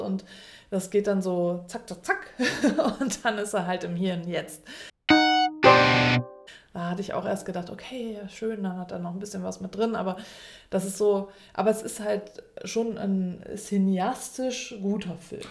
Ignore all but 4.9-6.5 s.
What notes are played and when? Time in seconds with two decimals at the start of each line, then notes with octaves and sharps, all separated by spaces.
5.10 D#4 F#5
5.64 B2 D4 G4 C5 D5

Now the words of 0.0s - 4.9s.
Und das geht dann so zack, zack, zack. und dann ist er halt im Hier und Jetzt.